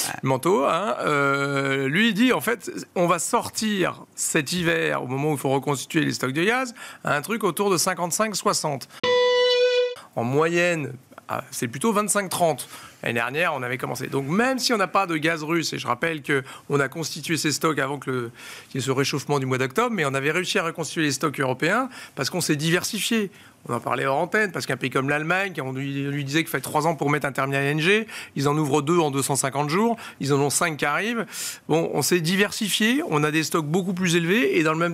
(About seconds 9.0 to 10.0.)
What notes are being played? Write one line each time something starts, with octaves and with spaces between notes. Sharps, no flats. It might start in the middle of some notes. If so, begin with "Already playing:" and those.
B4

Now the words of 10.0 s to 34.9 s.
En moyenne, ah, c'est plutôt 25-30. L'année dernière, on avait commencé. Donc même si on n'a pas de gaz russe, et je rappelle qu'on a constitué ces stocks avant qu'il ce réchauffement du mois d'octobre, mais on avait réussi à reconstituer les stocks européens parce qu'on s'est diversifié. On en parlait hors antenne, parce qu'un pays comme l'Allemagne, on lui, disait qu'il fallait trois ans pour mettre un terminal LNG, ils en ouvrent deux en 250 jours, ils en ont cinq qui arrivent. Bon, on s'est diversifié, on a des stocks beaucoup plus élevés, et dans le même